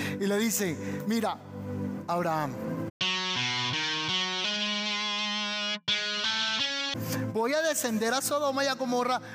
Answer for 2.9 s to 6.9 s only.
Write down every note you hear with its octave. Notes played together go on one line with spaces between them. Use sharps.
F#3
B2
D#3
F#3
G#3
G#3
A3
C#4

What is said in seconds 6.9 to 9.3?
voy a descender a Sodoma y a Gomorra